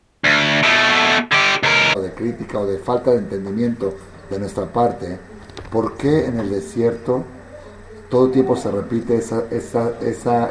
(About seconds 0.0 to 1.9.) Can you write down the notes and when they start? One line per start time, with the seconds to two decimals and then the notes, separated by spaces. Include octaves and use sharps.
0.24 D2
0.63 B2 A3
1.32 D3 G4
1.63 C#2 A#4